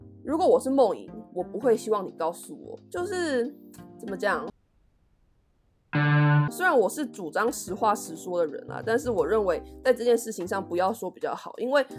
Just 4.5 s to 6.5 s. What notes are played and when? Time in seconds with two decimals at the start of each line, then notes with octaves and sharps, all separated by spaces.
5.95 D3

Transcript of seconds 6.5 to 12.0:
虽然我是主张实话实说的人啊，但是我认为在这件事情上不要说比较好，因为